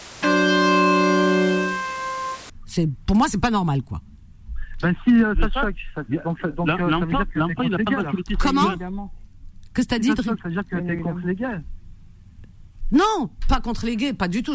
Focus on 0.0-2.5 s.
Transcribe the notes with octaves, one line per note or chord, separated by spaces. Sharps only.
F#3 D4 C5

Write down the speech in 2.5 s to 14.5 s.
C'est pour moi, c'est pas normal, quoi. ben si euh, ça choque, ça- donc, ça- donc euh, ça veut L'enfant, dire que c'est légal, Comment. Qu'est-ce que t'as dit ça veut dire que t'es contre gays. Non, pas contre les gays, pas du tout.